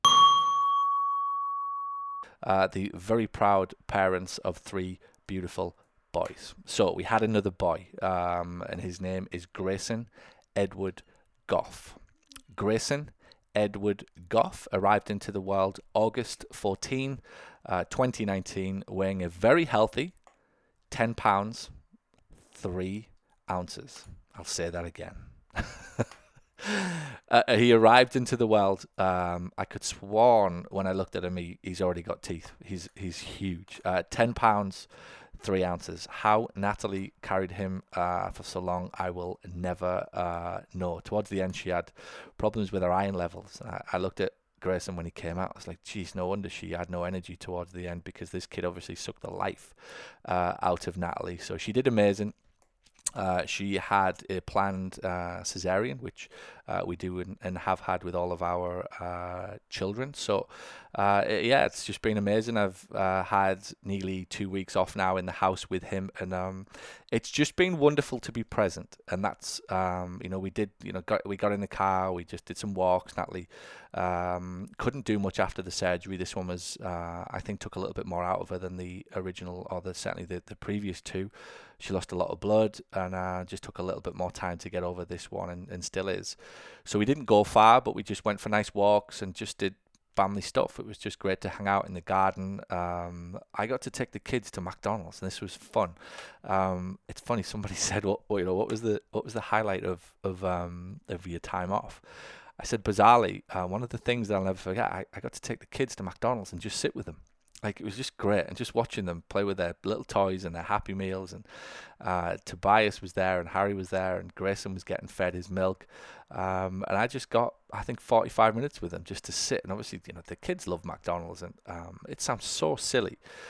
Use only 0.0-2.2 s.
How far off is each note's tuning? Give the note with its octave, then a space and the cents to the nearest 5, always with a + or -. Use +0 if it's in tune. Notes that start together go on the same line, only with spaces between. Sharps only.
C#6 +25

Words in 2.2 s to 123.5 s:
uh, the very proud parents of three beautiful boys. So we had another boy, um, and his name is Grayson Edward Gough. Grayson Edward Gough arrived into the world August 14, uh, 2019, weighing a very healthy 10 pounds, 3 ounces. I'll say that again. Uh, he arrived into the world. Um, I could sworn when I looked at him, he, he's already got teeth. He's he's huge. Uh, Ten pounds, three ounces. How Natalie carried him uh, for so long, I will never uh, know. Towards the end, she had problems with her iron levels. I, I looked at Grayson when he came out. I was like, geez, no wonder she had no energy towards the end because this kid obviously sucked the life uh, out of Natalie. So she did amazing. Uh, she had a planned uh, cesarean, which uh, we do and, and, have had with all of our uh, children. So, uh, yeah, it's just been amazing. I've uh, had nearly two weeks off now in the house with him, and um, it's just been wonderful to be present. And that's, um, you know, we did, you know, got, we got in the car, we just did some walks. Natalie um, couldn't do much after the surgery. This one was, I think, took a little bit more out of her than the original, or the certainly the, the previous two. She lost a lot of blood and just took a little bit more time to get over this one, and, and still is. So we didn't go far, but we just went for nice walks and just did family stuff. It was just great to hang out in the garden. Um, I got to take the kids to McDonald's, and this was fun. Um, it's funny. Somebody said, "What, you know, what was the what was the highlight of of um, of your time off?" I said, bizarrely, uh, one of the things that I'll never forget. I, I got to take the kids to McDonald's and just sit with them. Like it was just great. And just watching them play with their little toys and their happy meals and uh, Tobias was there and Harry was there and Grayson was getting fed his milk. Um, and I just got I think 45 minutes with them just to sit. And obviously you know the kids love McDonald's and um, it sounds so silly